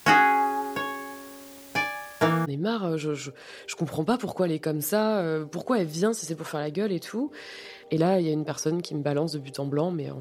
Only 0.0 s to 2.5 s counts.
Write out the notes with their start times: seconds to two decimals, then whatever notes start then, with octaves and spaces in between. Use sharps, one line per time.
0.06 C#4 F#4 G#4
0.76 C#5
1.75 D5 G#5
2.21 E3 A#3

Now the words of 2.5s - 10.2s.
ai marre, euh, je, je, je, comprends pas pourquoi elle est comme ça, pourquoi elle vient si c'est pour faire la gueule et tout. Et là, il y a une personne qui me balance de but en blanc, mais en